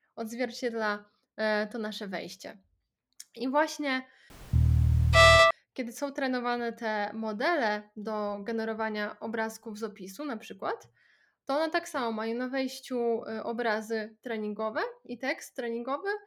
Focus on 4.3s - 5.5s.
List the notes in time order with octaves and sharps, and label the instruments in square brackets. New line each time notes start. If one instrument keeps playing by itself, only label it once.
[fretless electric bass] D#1
[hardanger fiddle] E5 D6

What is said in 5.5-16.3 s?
kiedy są trenowane te modele do generowania obrazków z opisu, na przykład, to one tak samo mają na wejściu obrazy treningowe i tekst treningowy,